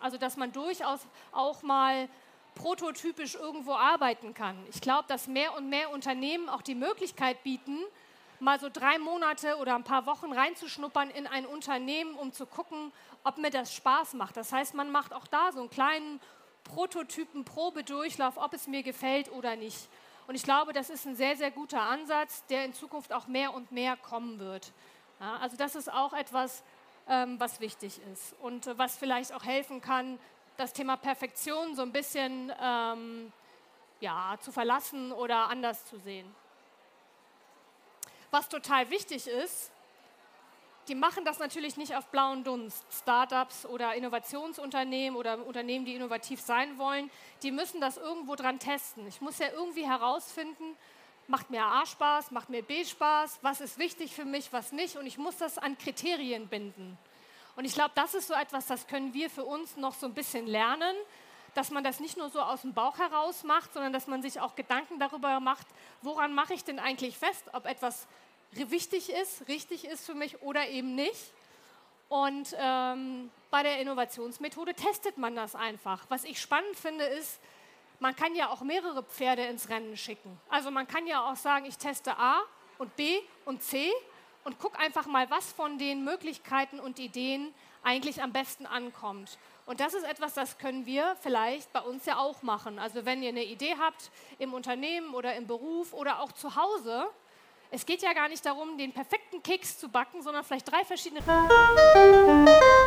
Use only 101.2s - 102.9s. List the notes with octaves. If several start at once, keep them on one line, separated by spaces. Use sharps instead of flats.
E4
A#4
D#5
G4
G4
D4
D#5
C5